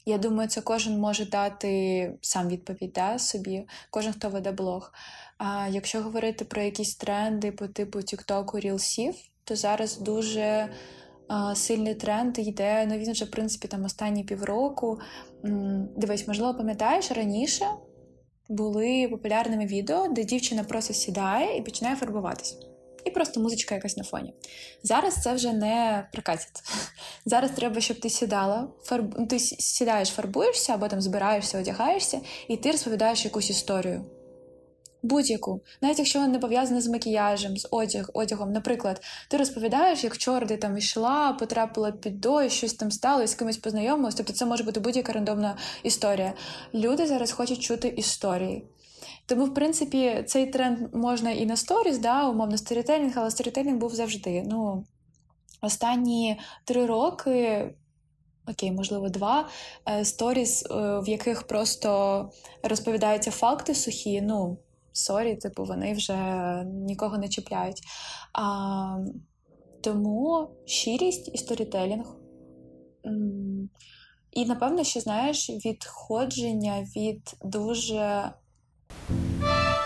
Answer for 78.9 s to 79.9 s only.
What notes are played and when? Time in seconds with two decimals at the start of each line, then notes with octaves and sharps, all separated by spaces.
79.09 D#1 F2 A2
79.42 D5 E5 A5 E6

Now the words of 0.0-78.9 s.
Я думаю, це кожен може дати сам відповідь да, собі, кожен, хто веде блог. А якщо говорити про якісь тренди по типу TikTok, рілсів, то зараз дуже а, сильний тренд йде. Ну він вже в принципі там останні півроку. Дивись, можливо, пам'ятаєш раніше були популярними відео, де дівчина просто сідає і починає фарбуватись. І просто музичка якась на фоні. Зараз це вже не прокатить. Зараз треба, щоб ти сідала, фарб... ти сідаєш, фарбуєшся або там збираєшся, одягаєшся, і ти розповідаєш якусь історію будь-яку, навіть якщо вона не пов'язана з макіяжем, з одяг, одягом. Наприклад, ти розповідаєш, як вчора ти там йшла, потрапила під дощ, щось там стало, з кимось познайомилась. Тобто це може бути будь-яка рандомна історія. Люди зараз хочуть чути історії. Тому, в принципі, цей тренд можна і на сторіс, да, умовно сторітелінг, але сторітелінг був завжди. Ну, Останні три роки. Окей, можливо, два е, сторіс, е, в яких просто розповідаються факти сухі. Ну, sorry, типу, вони вже нікого не чіпляють. А, Тому щирість і сторітелінг. І, напевно, ще знаєш, відходження від дуже